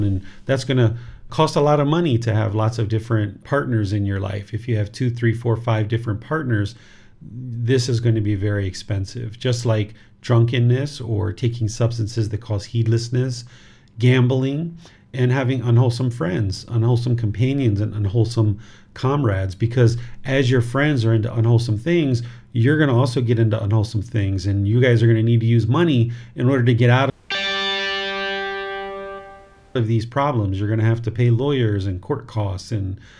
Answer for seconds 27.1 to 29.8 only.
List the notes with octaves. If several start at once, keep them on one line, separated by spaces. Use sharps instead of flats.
G4 D5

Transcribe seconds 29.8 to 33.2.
of these problems. You're going to have to pay lawyers and court costs and